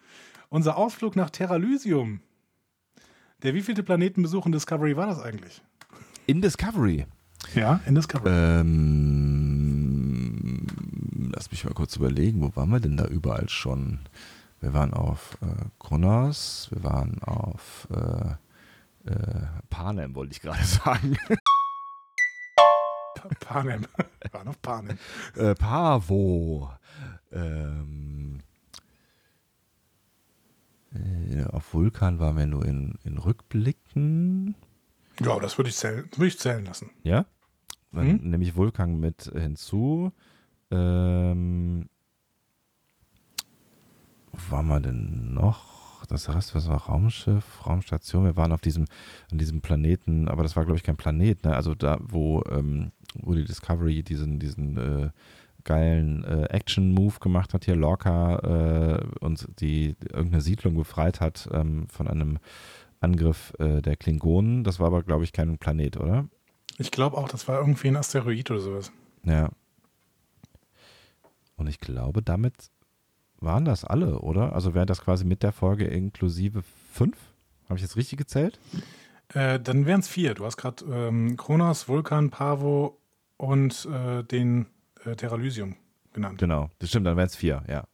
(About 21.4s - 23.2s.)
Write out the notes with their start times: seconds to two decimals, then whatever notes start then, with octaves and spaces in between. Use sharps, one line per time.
21.46 C#6
22.18 B6
22.58 D5 F5 A5 C6 C#6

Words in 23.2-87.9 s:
Panem. Wir waren auf Panem. äh, Pavo. Ähm, äh, auf Vulkan waren wir nur in, in Rückblicken. Ja, das würde ich, zählen, würde ich zählen lassen. Ja? Dann Mhm. nehme ich Vulkan mit hinzu. Ähm, wo waren wir denn noch? Das Rest, was war Raumschiff, Raumstation? Wir waren auf diesem, an diesem Planeten, aber das war, glaube ich, kein Planet, ne? Also da, wo, ähm, wo die Discovery diesen, diesen äh, geilen äh, Action-Move gemacht hat, hier Lorca äh, und die irgendeine Siedlung befreit hat ähm, von einem Angriff äh, der Klingonen. Das war aber, glaube ich, kein Planet, oder? Ich glaube auch, das war irgendwie ein Asteroid oder sowas. Ja. Und ich glaube, damit waren das alle, oder? Also wäre das quasi mit der Folge inklusive fünf? Habe ich jetzt richtig gezählt? Äh, dann wären es vier. Du hast gerade ähm, Kronos, Vulkan, Pavo und äh, den äh, Terralysium genannt. Genau, das stimmt, dann wären es vier, ja.